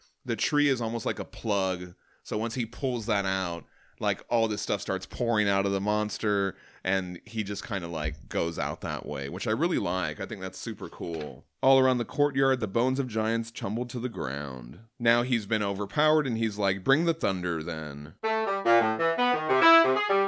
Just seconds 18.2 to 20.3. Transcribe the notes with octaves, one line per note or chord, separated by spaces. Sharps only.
A3
G3
A#2
A2
E3
B3
D#3
C3
E4
C3
G#4
G3